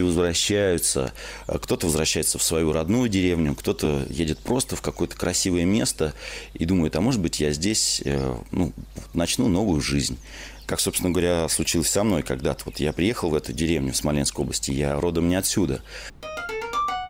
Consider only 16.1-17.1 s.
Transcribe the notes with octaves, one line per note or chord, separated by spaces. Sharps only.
D#5
F5
A4
A#4
D6
F#5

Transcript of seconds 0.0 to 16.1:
возвращаются. А кто-то возвращается в свою родную деревню, кто-то едет просто в какое-то красивое место и думает, а может быть я здесь э, ну, начну новую жизнь. Как, собственно говоря, случилось со мной когда-то. Вот я приехал в эту деревню в Смоленской области, я родом не отсюда.